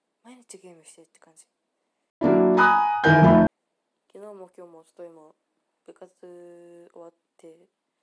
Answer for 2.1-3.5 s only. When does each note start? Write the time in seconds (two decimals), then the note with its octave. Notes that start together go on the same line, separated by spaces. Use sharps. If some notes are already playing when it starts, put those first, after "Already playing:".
2.21 F#3 A#3 D4 E4
2.57 G#5 A#5 B5 D#6 F#6
3.04 G#1 E3 E4 A#4 G#5 G6
3.22 F2 A3 D#4 F4 E5 B5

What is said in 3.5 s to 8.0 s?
昨日も今日もおとといも部活終わって